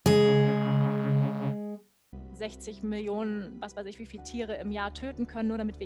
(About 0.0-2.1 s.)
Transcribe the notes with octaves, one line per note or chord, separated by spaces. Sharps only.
C#3 G#3 G#4